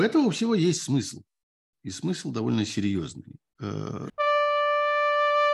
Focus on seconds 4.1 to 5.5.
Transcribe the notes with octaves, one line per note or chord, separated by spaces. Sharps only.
D5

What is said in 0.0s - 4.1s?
этого всего есть смысл. И смысл довольно серьезный. Э,